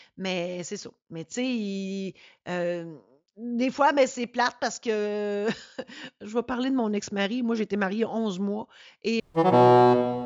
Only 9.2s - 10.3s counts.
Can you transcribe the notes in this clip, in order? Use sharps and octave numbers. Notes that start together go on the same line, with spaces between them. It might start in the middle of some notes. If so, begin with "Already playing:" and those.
E3
F#3
B2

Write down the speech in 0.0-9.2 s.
Mais c'est ça. Mais tu sais, euh, des fois, ben, c'est plate parce que je vais parler de mon ex-mari. Moi, j'ai été mariée 11 mois et